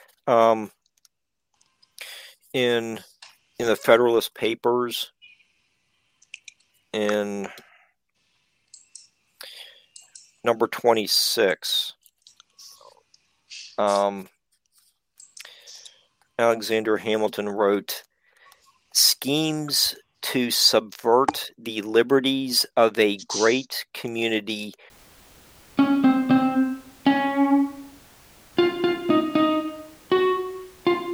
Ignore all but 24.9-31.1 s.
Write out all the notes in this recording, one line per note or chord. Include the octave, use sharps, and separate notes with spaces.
C#4
C4
C4
C#4
F4
F4
D#4
D#4
F#4
F4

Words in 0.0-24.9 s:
Um, in in the Federalist Papers, in number twenty six. Um, Alexander Hamilton wrote schemes to subvert the liberties of a great community